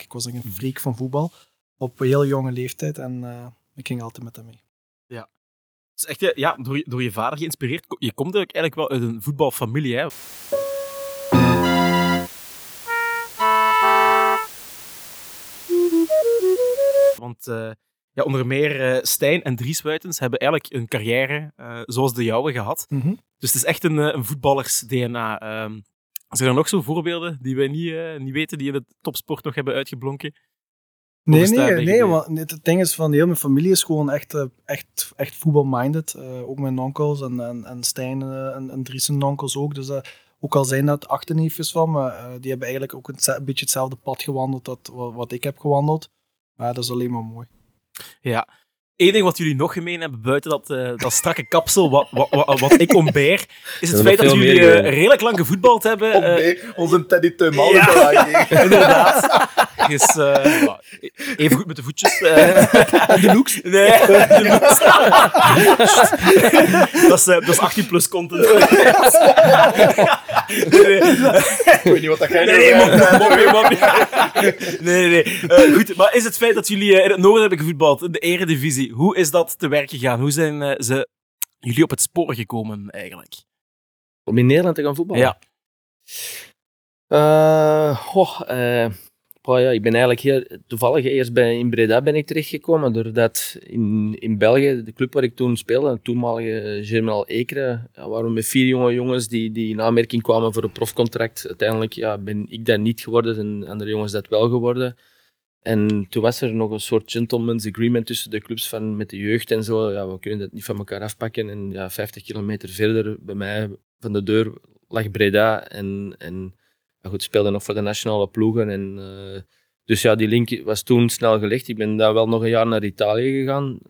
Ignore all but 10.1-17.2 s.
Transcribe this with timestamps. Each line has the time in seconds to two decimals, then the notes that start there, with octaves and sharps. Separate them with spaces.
10.52 C#5
11.32 F2 B2 A5 D#6
11.63 F5 B5
12.88 A#4
13.40 A3 A4 B5
13.82 A3 G4
15.70 F4
15.91 E4
16.09 D#5
16.24 A#4
16.41 F#4
16.57 B4
16.77 C#5
16.93 C#5